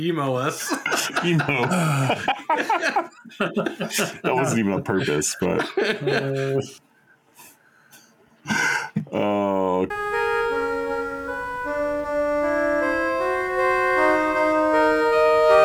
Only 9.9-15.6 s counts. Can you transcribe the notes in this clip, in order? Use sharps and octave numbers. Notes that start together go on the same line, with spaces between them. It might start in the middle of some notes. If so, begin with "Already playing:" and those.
Already playing: G#4
A#4
C#4
C#4
B4
D4
D4
E4
C5
F#4
C5
D#4
D#4
A#4
D#5
G4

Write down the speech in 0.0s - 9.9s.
email us. Emo. that wasn't even on purpose, but oh,